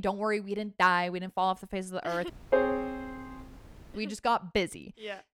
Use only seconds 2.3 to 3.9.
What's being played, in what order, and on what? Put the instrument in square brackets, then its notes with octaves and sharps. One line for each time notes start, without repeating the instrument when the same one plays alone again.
[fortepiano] C4 G#4 C5 C#5